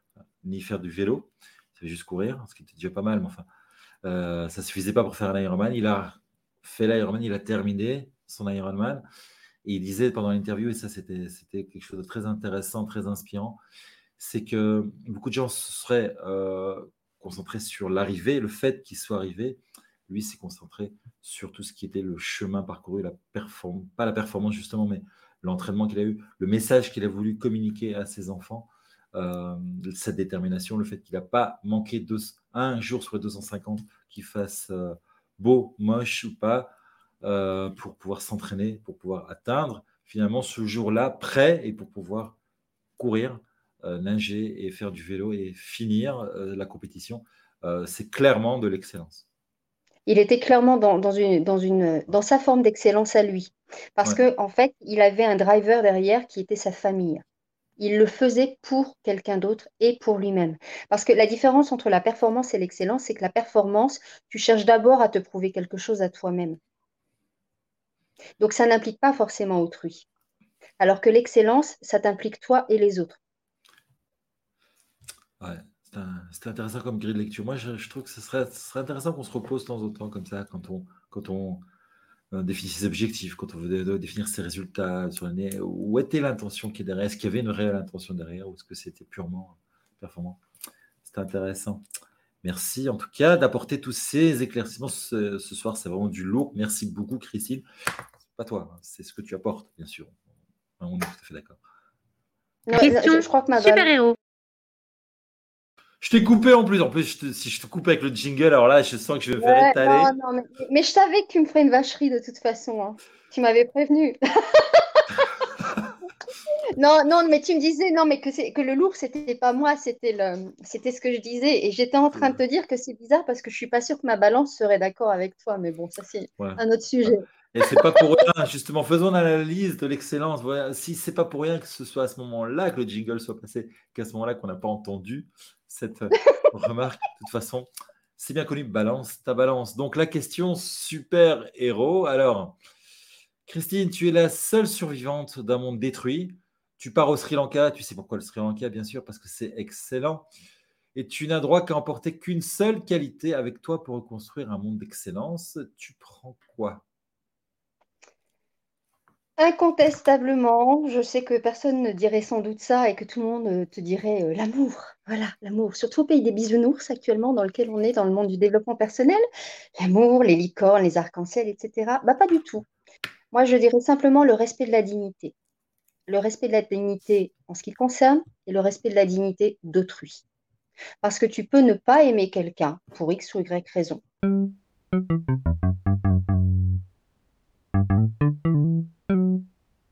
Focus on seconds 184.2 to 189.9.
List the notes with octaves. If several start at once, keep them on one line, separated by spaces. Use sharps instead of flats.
G3
F#3
E3
C3
E2
F#2
G2
G2
F#2
G2
F#2
G2
G2
A2
D3
E3
D3
E3
G3
F#3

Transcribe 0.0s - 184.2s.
ni faire du vélo. Il savait juste courir, ce qui était déjà pas mal, mais enfin, ça ne suffisait pas pour faire un Ironman. Il a fait l'Ironman, il a terminé son Ironman. Et il disait pendant l'interview, et ça c'était quelque chose de très intéressant, très inspirant, c'est que beaucoup de gens se seraient euh, concentrés sur l'arrivée, le fait qu'il soit arrivé. Lui s'est concentré sur tout ce qui était le chemin parcouru, pas la performance justement, mais l'entraînement qu'il a eu, le message qu'il a voulu communiquer à ses enfants, euh, cette détermination, le fait qu'il n'a pas manqué un jour sur les 250 qu'il fasse euh, beau, moche ou pas, euh, pour pouvoir s'entraîner, pour pouvoir atteindre finalement ce jour-là prêt et pour pouvoir courir, euh, nager et faire du vélo et finir euh, la compétition. c'est clairement de l'excellence. Il était clairement dans, une, dans, une, dans sa forme d'excellence à lui. Parce qu'en en fait, il avait un driver derrière qui était sa famille. Il le faisait pour quelqu'un d'autre et pour lui-même. Parce que la différence entre la performance et l'excellence, c'est que la performance, tu cherches d'abord à te prouver quelque chose à toi-même. Donc ça n'implique pas forcément autrui. Alors que l'excellence, ça t'implique toi et les autres. Ouais, c'est intéressant comme grille de lecture. Moi, je, trouve que ce serait, intéressant qu'on se repose de temps en temps comme ça, quand on, quand on euh, définit ses objectifs, quand on veut définir ses résultats sur l'année. Où était l'intention qui est derrière? Est-ce qu'il y avait une réelle intention derrière ou est-ce que c'était purement performant? C'est intéressant. Merci en tout cas d'apporter tous ces éclaircissements ce, soir. C'est vraiment du lourd. Merci beaucoup, Christine. Pas toi, hein. c'est ce que tu apportes, bien sûr. On est tout à fait d'accord. Question je crois que ma super héros. Je t'ai coupé en plus. En plus, si je te coupe avec le jingle, alors là, je sens que je vais faire étaler. Non, non, mais, je savais que tu me ferais une vacherie de toute façon. Hein. Tu m'avais prévenu. non, non, mais tu me disais non, mais que, que le lourd, c'était pas moi, c'était le, c'était ce que je disais. Et j'étais en train de te dire que c'est bizarre parce que je suis pas sûre que ma balance serait d'accord avec toi. Mais bon, ça c'est un autre sujet. Et c'est pas pour rien, justement, faisons l'analyse de l'excellence. Voilà. Si c'est pas pour rien que ce soit à ce moment-là que le jingle soit passé, qu'à ce moment-là qu'on n'a pas entendu cette remarque, de toute façon, c'est bien connu, balance ta balance. Donc la question super héros. Alors, Christine, tu es la seule survivante d'un monde détruit. Tu pars au Sri Lanka, tu sais pourquoi le Sri Lanka, bien sûr, parce que c'est excellent. Et tu n'as droit qu'à emporter qu'une seule qualité avec toi pour reconstruire un monde d'excellence. Tu prends quoi? Incontestablement, je sais que personne ne dirait sans doute ça et que tout le monde euh, te dirait euh, l'amour. Voilà, l'amour. Surtout au pays des bisounours actuellement dans lequel on est dans le monde du développement personnel. L'amour, les licornes, les arcs-en-ciel, etc. Bah pas du tout. Moi, je dirais simplement le respect de la dignité. Le respect de la dignité en ce qui concerne et le respect de la dignité d'autrui. Parce que tu peux ne pas aimer quelqu'un pour X ou Y raison.